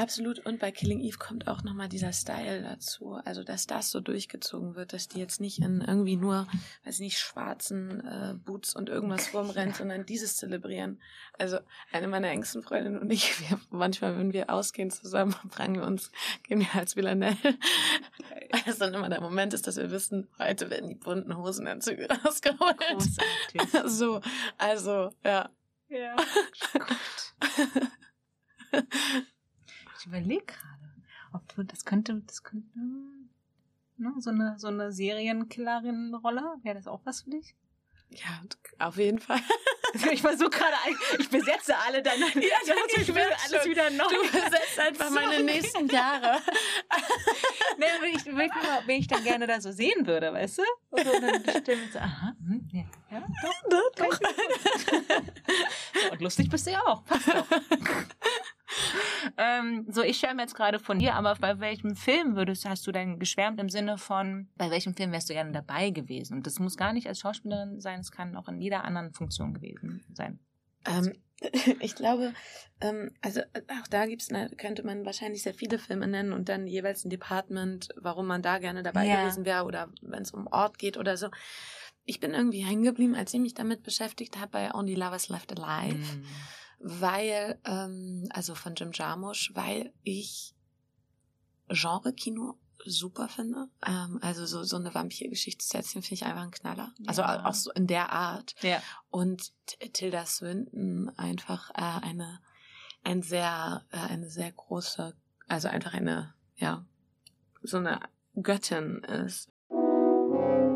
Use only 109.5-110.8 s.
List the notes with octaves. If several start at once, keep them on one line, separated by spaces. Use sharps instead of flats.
B3 D#4 E4 F#4
G2 C#3 C4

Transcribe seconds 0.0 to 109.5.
Absolut. Und bei Killing Eve kommt auch nochmal dieser Style dazu. Also, dass das so durchgezogen wird, dass die jetzt nicht in irgendwie nur, weiß nicht, schwarzen äh, Boots und irgendwas rumrennt, sondern dieses zelebrieren. Also, eine meiner engsten Freundinnen und ich, wir, manchmal, wenn wir ausgehen zusammen, fragen wir uns, gehen wir als Villanelle. Weil es dann immer der Moment ist, dass wir wissen, heute werden die bunten Hosenanzüge raus rausgeholt. Großartig. So, also, ja. Ja. Gut. ich überlege gerade, ob du, das könnte, das könnte, ne, so eine, so eine Serienkillerin-Rolle, wäre das auch was für dich? Ja, auf jeden Fall. Ich versuche gerade, ich besetze alle deine, ja, ich will alles wieder neu. Du besetzt einfach Sorry. meine nächsten Jahre. nee, wenn ich, wenn, ich, wenn ich dann gerne da so sehen würde, weißt du? Und dann stimmt so, aha, hm, ja, ja, doch, doch. doch. so, und lustig bist du ja auch, passt doch. So, ich schwärme jetzt gerade von dir, aber bei welchem Film würdest, hast du denn geschwärmt im Sinne von, bei welchem Film wärst du gerne dabei gewesen? Und das muss gar nicht als Schauspielerin sein, es kann auch in jeder anderen Funktion gewesen sein. Ähm, ich glaube, ähm, also auch da gibt's, könnte man wahrscheinlich sehr viele Filme nennen und dann jeweils ein Department, warum man da gerne dabei ja. gewesen wäre oder wenn es um Ort geht oder so. Ich bin irgendwie hängen geblieben, als ich mich damit beschäftigt habe bei Only Lovers Left Alive. Mm weil, ähm, also von Jim Jarmusch, weil ich Genre-Kino super finde. Ähm, also so, so eine Vampir-Geschichtserzählung finde ich einfach ein Knaller. Ja. Also auch so in der Art. Ja. Und Tilda Swinton einfach äh, eine, ein sehr, äh, eine sehr große, also einfach eine, ja, so eine Göttin ist.